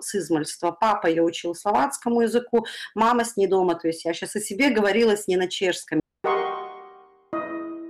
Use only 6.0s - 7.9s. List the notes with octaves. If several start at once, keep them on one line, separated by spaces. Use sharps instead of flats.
G4 A#4 D#5 F#5 C6 C#6
E4 D#5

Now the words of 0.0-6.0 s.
с измальства. Папа ее учил словацкому языку, мама с ней дома, то есть я сейчас о себе говорила с ней на чешском